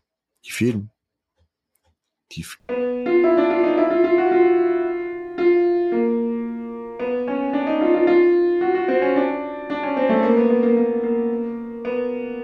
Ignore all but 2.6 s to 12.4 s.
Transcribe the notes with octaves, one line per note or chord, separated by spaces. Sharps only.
B3
F4
E4
D4
F4
D#4
E4
F4
F4
F#4
F4
F4
A#3
B3
C#4
D4
D#4
F4
F4
F4
F#4
F#4
C4
C#4
D4
D4
C#4
C4
A3
A#3
B3
B3
A#3
A#3
A#3
B3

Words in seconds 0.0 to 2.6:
qui filme, qui